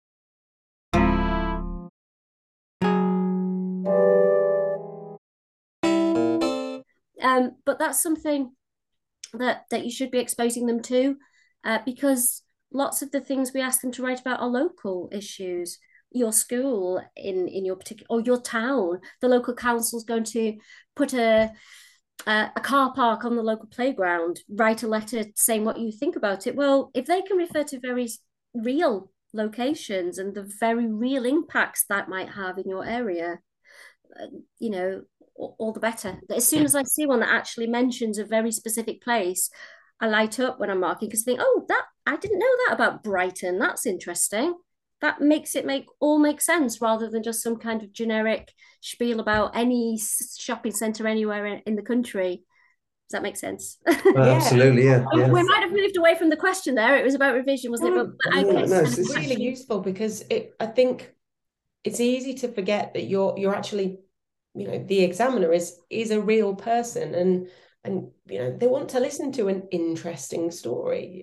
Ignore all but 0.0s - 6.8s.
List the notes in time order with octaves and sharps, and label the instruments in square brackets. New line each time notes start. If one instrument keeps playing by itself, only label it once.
[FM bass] D1 [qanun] F3 [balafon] G#3 C4 [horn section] A3 E4
[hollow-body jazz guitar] F#3 G#4
[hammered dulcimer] E3 G3 G#3 [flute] D5
[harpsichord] G3 D#4 E5 [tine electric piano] E4
[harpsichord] A#2
C4 A4 D5